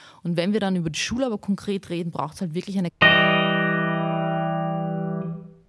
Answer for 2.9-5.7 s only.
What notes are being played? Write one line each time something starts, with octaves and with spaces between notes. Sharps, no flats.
E3 G3 D#5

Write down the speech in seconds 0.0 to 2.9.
Und wenn wir dann über die Schule aber konkret reden, braucht es halt wirklich eine